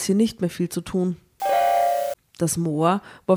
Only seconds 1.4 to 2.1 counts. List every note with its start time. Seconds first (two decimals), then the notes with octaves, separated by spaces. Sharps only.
1.42 G5
1.45 D5
1.49 C#5
1.53 F5